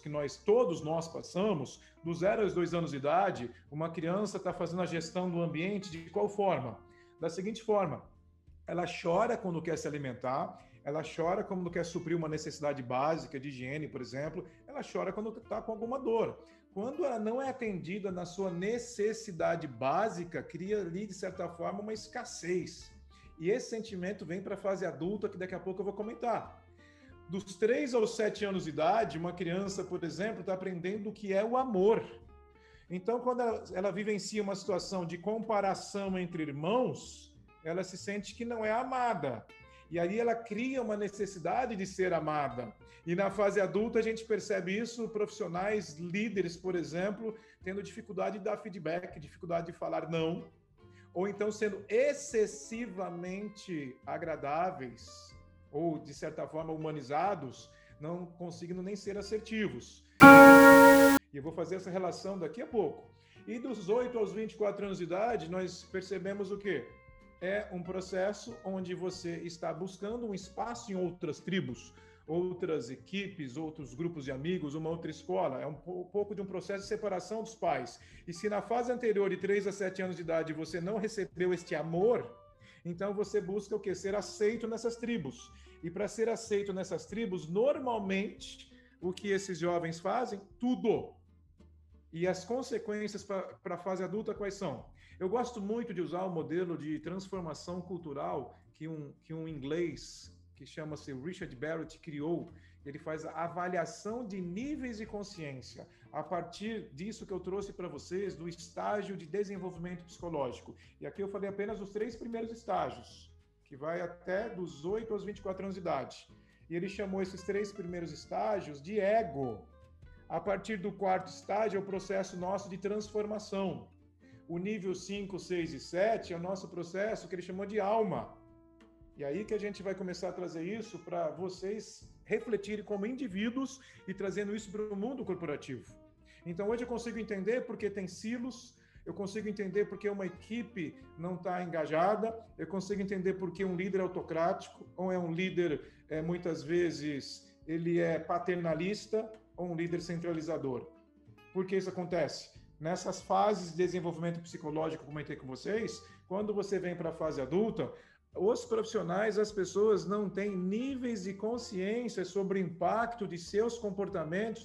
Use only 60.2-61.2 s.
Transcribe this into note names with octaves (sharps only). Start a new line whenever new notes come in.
C#4 A#4 C#5 F6 D7